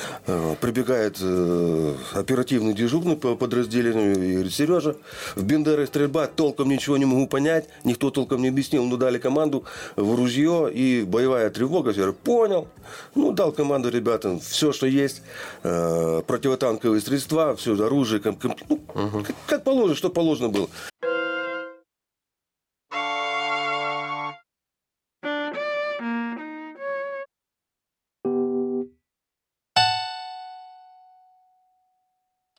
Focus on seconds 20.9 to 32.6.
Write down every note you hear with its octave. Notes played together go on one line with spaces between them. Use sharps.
E4 B4 C5 F5
D3 F5 C#6
D4
D5
A#3
D#4
C#5
B3 G4
F#5 A5